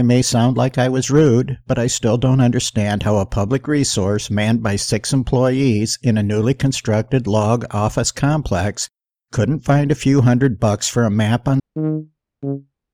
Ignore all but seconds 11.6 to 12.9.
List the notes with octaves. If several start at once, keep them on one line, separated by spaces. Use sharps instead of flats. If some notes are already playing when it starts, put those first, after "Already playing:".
D#3
C#3